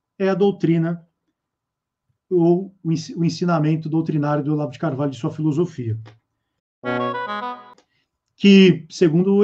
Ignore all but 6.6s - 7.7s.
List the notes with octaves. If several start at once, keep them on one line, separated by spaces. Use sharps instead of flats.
B2 C#4
C#5
B4
G#3
B3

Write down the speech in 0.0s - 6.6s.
é a doutrina ou o ensinamento doutrinário do Olavo de Carvalho de sua filosofia.